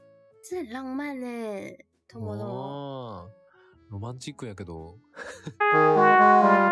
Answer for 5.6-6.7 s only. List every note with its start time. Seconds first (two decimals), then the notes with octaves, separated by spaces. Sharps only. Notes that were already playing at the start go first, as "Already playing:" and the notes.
Already playing: G#4
5.72 D#3
5.96 G#3 F#4
6.19 G#3
6.41 G3 F4